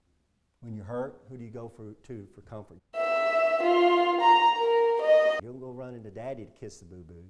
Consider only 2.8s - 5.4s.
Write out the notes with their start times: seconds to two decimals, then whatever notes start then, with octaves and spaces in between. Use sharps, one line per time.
2.96 E5
3.63 F4
4.20 A#5
4.58 A#4
5.01 D#5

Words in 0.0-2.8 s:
When you're hurt, who do you go for, to for comfort?